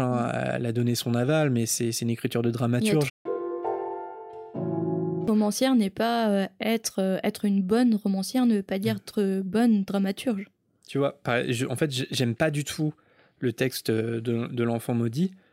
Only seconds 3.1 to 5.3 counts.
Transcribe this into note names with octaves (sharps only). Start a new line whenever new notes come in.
F4 G4 A4 B4
A4 F5 G5 A5
A2 C#3 E3 F#3 C#4 F4